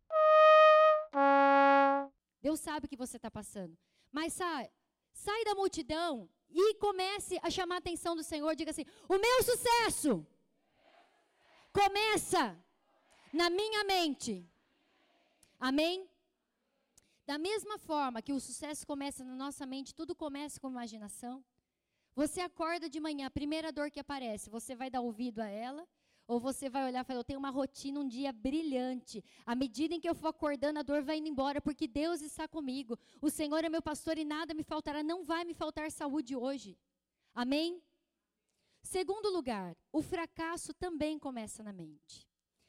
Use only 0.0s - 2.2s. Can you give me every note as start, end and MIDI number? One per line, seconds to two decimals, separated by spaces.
0.13 1.02 75
1.16 2.03 61